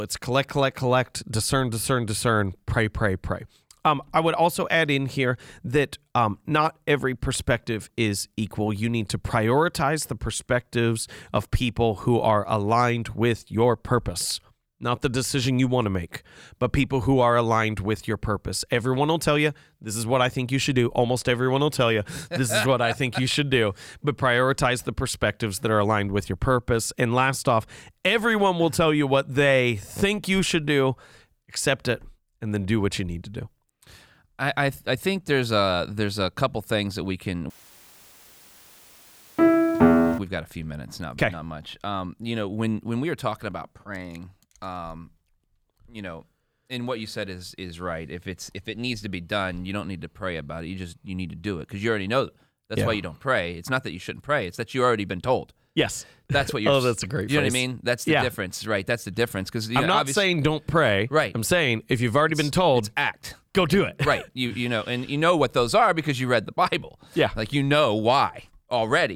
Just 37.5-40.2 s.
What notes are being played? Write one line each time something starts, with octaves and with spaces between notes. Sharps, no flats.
E4
E2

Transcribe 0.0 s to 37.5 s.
It's collect, collect, collect, discern, discern, discern, pray, pray, pray. Um, I would also add in here that um, not every perspective is equal. You need to prioritize the perspectives of people who are aligned with your purpose not the decision you want to make, but people who are aligned with your purpose. Everyone will tell you, this is what I think you should do. Almost everyone will tell you, this is what I think you should do. But prioritize the perspectives that are aligned with your purpose. And last off, everyone will tell you what they think you should do. Accept it and then do what you need to do. I, I I think there's a there's a couple things that we can.